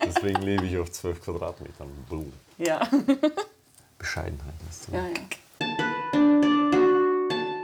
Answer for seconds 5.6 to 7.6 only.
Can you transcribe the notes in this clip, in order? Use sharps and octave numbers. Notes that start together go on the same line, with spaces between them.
A5
B4
D4
D5
F#4
A5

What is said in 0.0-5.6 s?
Deswegen lebe ich auf 12 Quadratmetern. Boom. Ja, Bescheidenheit ist so. ja, ja.